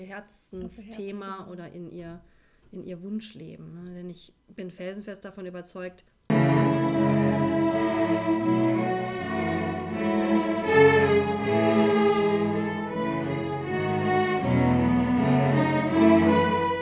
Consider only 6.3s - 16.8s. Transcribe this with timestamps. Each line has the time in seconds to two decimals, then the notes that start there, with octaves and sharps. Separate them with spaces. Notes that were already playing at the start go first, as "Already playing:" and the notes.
Already playing: F#2 C#3 E3 A3
6.54 E4
6.91 F#2 C#3 G#3
7.29 E4
7.66 A2 F#3 A3
8.41 B2 F#3 A3 E4
8.78 F#4
9.16 F#2 E3 A3
9.91 G#2 F#3 A3 E4
10.65 F#2 C#3 G#3 A4
11.03 G#4
11.40 A2 E3 A3 G#4
12.16 G#2 E3 G#3
12.53 A4
12.90 F#2 C#3 E3 A3 B4
13.28 G#4
13.65 G#2 D#3 A3 F#4
14.03 F#4
14.40 E2 B2 F#3 A3 C#4
14.78 B3
15.15 F#2 C#3 F#3 A3
15.53 D#4
15.90 F#2 E3 A3 E4
16.27 B4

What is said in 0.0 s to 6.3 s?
Herzensthema Herzen. oder in ihr, in ihr Wunschleben. Ne? Denn ich bin felsenfest davon überzeugt,